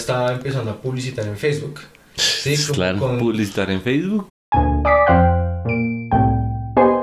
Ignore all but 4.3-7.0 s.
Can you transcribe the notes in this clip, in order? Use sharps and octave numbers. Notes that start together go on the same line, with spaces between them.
D2 A#2 G#5
D5 G#5 D6 D#6 B6
F2 C5 F5 G5 F#6
A#2 D7
C2 A2 G5
B3 G4 C5 D#5 G#5 C6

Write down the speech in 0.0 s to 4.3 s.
estaba empezando a publicitar en Facebook. ¿sí? Como Claro. Con, Publicitar en Facebook.